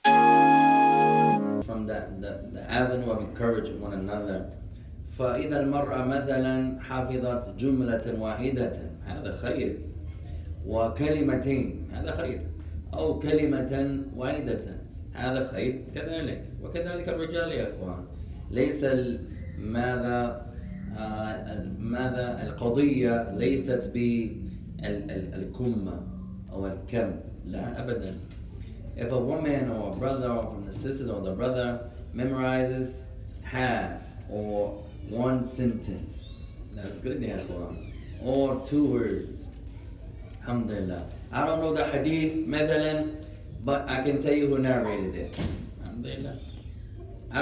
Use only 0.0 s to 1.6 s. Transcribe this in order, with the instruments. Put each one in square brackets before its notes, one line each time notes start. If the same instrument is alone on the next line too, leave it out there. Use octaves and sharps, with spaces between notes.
[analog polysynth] D#3 A#3 C#4 F4 G#4 [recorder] G#5
[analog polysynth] G#2 G#3 C#4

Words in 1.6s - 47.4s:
from the, the, the avenue of encouraging one another فإذا المرأة مثلا حفظت جملة واحدة هذا خير. وكلمتين هذا خير. أو كلمة واحدة هذا خير. كذلك. وكذلك الرجال يا إخوان. ليس ماذا آه، ماذا القضية ليست بالكمة أو الكم. لا أبدا. If a woman or a brother or the sisters or the brother memorizes half or one sentence, that's good, ya ikhwan. Or two words. Alhamdulillah. I don't know the hadith, مثلا, but I can tell you who narrated it. Alhamdulillah. I